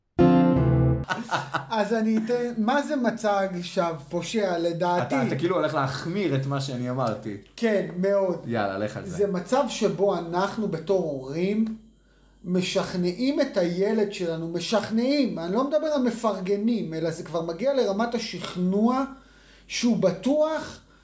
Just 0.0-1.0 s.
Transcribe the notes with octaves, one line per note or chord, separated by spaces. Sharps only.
D3 F3 C4 F4
D2 C3 E3